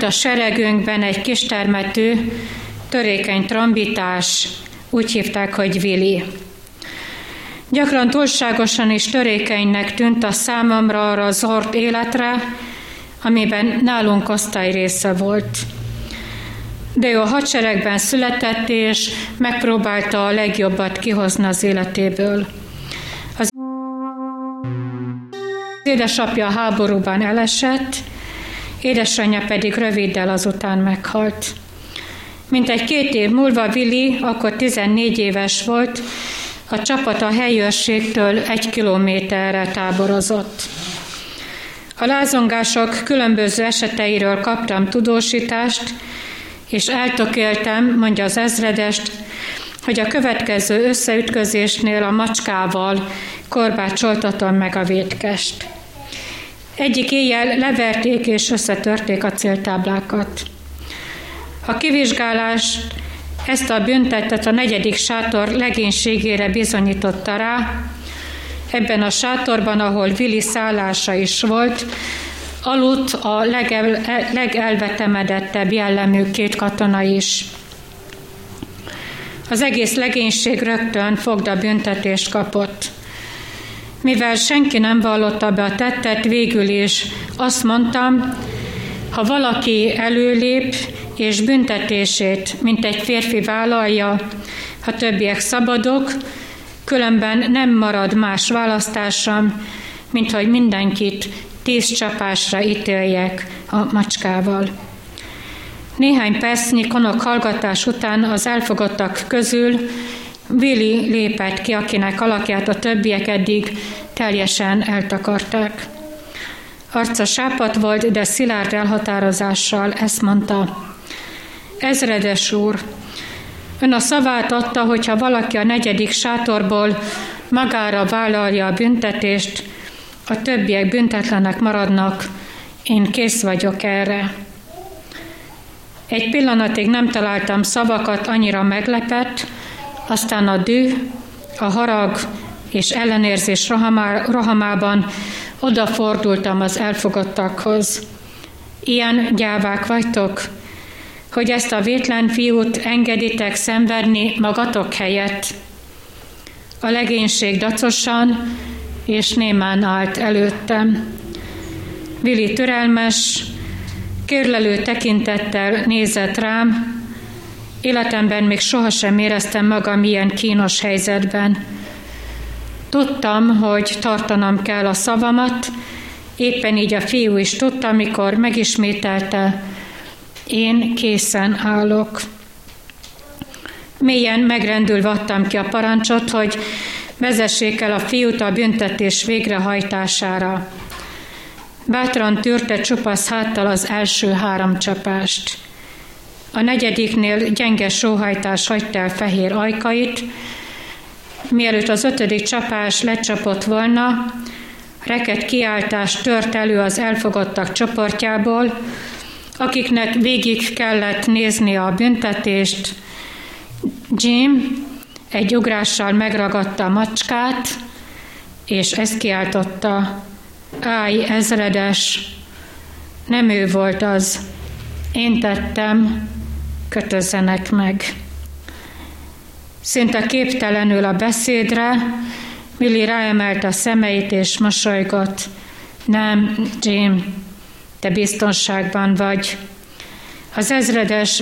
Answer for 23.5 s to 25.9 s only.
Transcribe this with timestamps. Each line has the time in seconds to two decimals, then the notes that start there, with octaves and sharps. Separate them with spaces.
23.53 C4
24.64 B2
25.33 G4 A#6